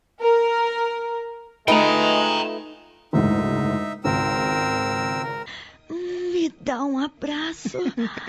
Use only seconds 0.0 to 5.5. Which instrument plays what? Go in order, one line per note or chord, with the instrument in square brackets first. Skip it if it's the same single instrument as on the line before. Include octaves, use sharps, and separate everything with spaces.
[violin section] A#4
[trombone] G#3 [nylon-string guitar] A3 F4 B4 [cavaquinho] D#4 [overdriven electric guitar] G5 A#5
[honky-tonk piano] F#1 D2 G#2 [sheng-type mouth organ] D#4 E5
[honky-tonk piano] G#1 C#2 [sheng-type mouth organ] C4 A#4 E6
[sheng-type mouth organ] A#4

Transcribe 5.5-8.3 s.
me dá um abraço.